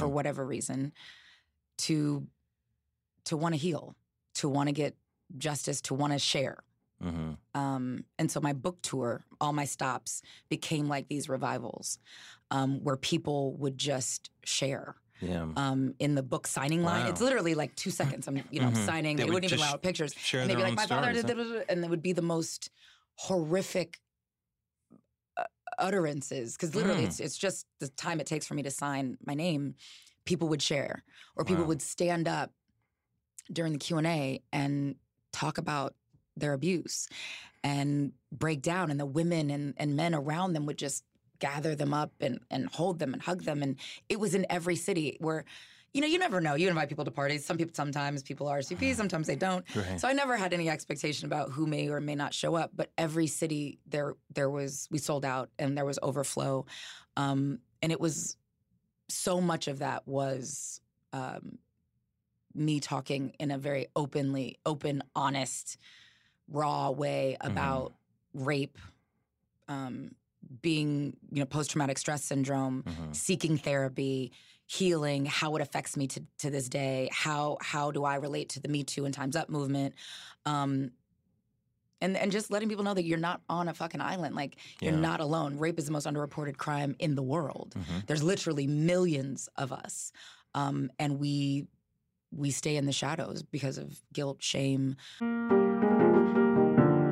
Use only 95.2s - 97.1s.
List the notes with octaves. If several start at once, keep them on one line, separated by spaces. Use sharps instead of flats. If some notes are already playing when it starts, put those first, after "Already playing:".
Already playing: A#3
G3 A#3
G#3
A#3
F3 G#3
G3 A#3
G3 A#3
D#3 G3
D3 F3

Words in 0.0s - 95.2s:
for whatever reason to to want to heal, to want to get justice, to want to share. hmm Um, and so my book tour, all my stops became like these revivals um, where people would just share. Yeah. Um, in the book signing line, Wow. it's literally like two seconds. I'm, you know, Mhm. signing. They They would wouldn't even allow pictures. share and they'd be like, "My father," stories, did, huh? da, da, da," and it would be the most horrific uh, utterances because literally, Mm. it's it's just the time it takes for me to sign my name. People would share, or people Wow. would stand up during the Q and A and talk about their abuse and break down, and the women and, and men around them would just gather them up and, and hold them and hug them, and it was in every city where. You know, you never know. You invite people to parties. Some people, sometimes people are RSVP, sometimes they don't. Right. So I never had any expectation about who may or may not show up. But every city, there, there was we sold out, and there was overflow, um, and it was so much of that was um, me talking in a very openly, open, honest, raw way about rape, um, being you know post traumatic stress syndrome, Mhm. seeking therapy, healing, how it affects me to to this day. How how do I relate to the Me Too and Times Up movement? Um, and and just letting people know that you're not on a fucking island. Like you're Yeah. not alone. Rape is the most underreported crime in the world. Mhm. There's literally millions of us, um, and we we stay in the shadows because of guilt, shame,